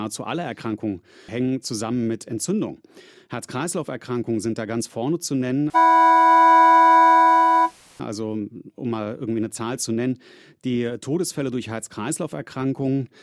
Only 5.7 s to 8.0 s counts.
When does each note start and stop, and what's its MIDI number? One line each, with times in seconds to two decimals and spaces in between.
5.74 7.65 64
5.74 7.65 78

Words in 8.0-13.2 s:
Also um mal irgendwie eine Zahl zu nennen, die Todesfälle durch Herz-Kreislauf-Erkrankungen